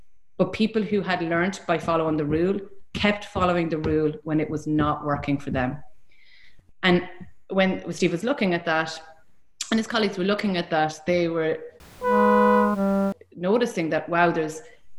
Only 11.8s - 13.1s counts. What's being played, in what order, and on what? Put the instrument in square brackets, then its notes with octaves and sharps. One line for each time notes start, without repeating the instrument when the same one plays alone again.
[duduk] G#3 [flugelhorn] B4
[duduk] G3